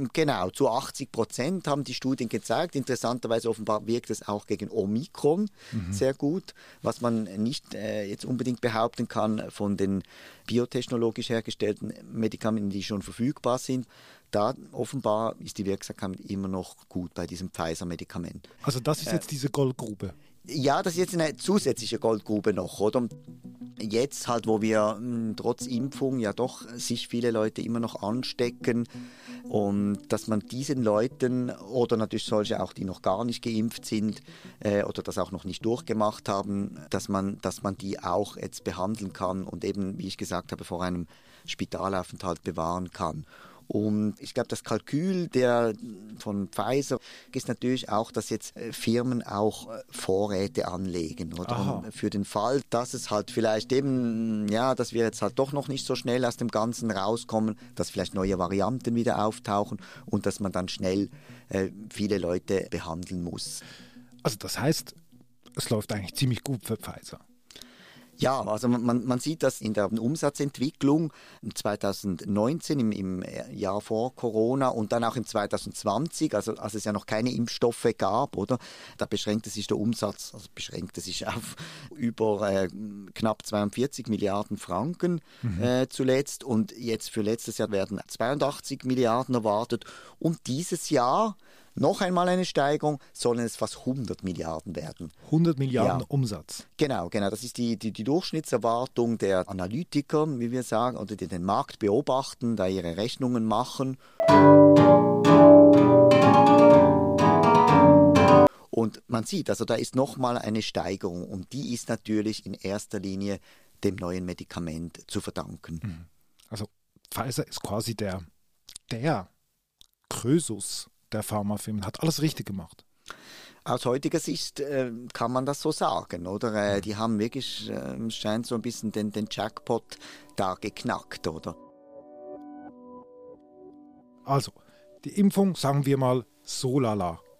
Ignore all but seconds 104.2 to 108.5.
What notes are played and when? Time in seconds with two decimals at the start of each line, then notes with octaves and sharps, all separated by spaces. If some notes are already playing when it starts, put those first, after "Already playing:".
Already playing: E5
104.28 G2 D3 G3 B4
104.76 A#2 F3 G#3
105.25 G2 E3 G#3 D4
105.73 B2 G3
106.11 C4
106.21 A#2 F3 G#3 C#4
106.33 C#4
106.46 D4
106.58 A#3
106.70 F#2 D3 G3
107.18 G#2 E3 G#3 B3
107.43 A#3
107.55 B3
107.67 F#2 D3 F3 A#3
108.15 G2 D3 F3 C4
108.28 B3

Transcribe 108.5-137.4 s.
Und man sieht, also da ist nochmal eine Steigerung und die ist natürlich in erster Linie dem neuen Medikament zu verdanken. Mhm. Also Pfizer ist quasi der, der Krösus der Pharmafirmen, hat alles richtig gemacht. Aus heutiger Sicht äh, kann man das so sagen, oder? Äh, die haben wirklich, äh, scheint so ein bisschen den, den Jackpot da geknackt, oder? Also, die Impfung, sagen wir mal, so lala.